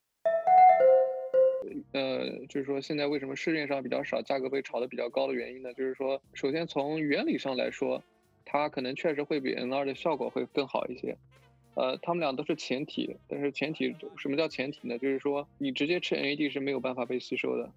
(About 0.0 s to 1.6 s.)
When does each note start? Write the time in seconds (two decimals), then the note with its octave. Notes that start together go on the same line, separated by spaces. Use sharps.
0.25 E5
0.47 F#5
0.58 F#5
0.69 E5
0.80 C5
1.34 C5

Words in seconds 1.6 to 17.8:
呃，就是说现在为什么市面上比较少，价格被炒得比较高的原因呢？就是说，首先从原理上来说，它可能确实会比 N2 的效果会更好一些。呃，他们俩都是前体，但是前体什么叫前体呢？就是说你直接吃 NAD 是没有办法被吸收的。